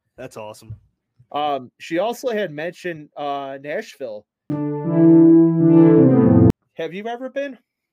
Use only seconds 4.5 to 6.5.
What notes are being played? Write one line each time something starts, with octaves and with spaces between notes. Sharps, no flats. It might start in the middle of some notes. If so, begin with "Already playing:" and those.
Already playing: D3 D4
E3 E4
D3 D4
E3 E4
D3 D4
C3 C4
B3
A2 A3
F2 F3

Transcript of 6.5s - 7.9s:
Have you ever been?